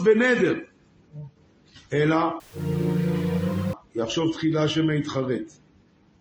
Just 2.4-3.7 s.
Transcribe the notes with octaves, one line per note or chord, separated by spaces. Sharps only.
F#2 D3 F3 A#4
B4
G2 D#3 F#3 C5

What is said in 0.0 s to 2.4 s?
בנדר, אלא